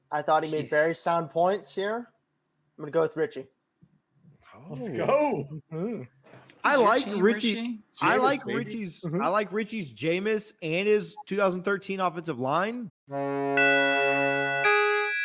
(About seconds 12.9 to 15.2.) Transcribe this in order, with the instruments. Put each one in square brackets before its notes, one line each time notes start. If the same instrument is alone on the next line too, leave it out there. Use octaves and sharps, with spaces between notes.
[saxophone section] C#3
[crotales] F#6 B6 E7
[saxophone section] G#4 [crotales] G#6 D7